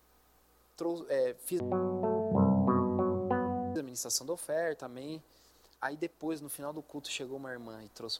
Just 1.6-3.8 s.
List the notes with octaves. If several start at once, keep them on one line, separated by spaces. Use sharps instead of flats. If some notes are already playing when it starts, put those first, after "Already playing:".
Already playing: G2 B2
F#3
A3
F#2
C2 G2
B2
F#3
B3